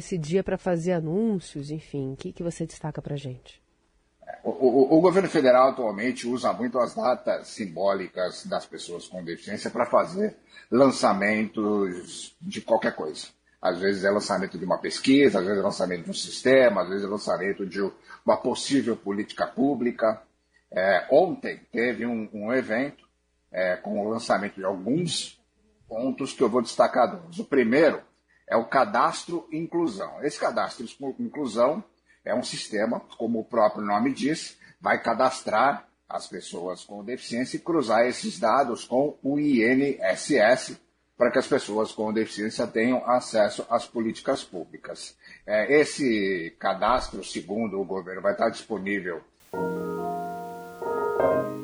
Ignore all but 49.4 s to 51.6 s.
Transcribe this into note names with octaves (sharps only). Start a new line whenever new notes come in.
F3 C4 D#4 A#4
G#4
F4
A#4
G#4
A#4
A#4
C5
C3 G#3 D#4 D#5